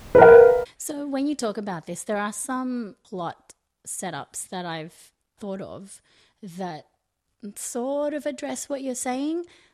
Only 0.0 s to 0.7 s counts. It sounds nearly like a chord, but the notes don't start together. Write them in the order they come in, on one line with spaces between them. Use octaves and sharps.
B4 A#4 F5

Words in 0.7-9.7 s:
So when you talk about this there are some plot setups that i've thought of that sort of address what you're saying